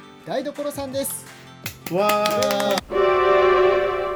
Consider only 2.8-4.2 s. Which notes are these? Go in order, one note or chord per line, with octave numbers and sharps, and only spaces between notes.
F#4 G4 C5 D5 E5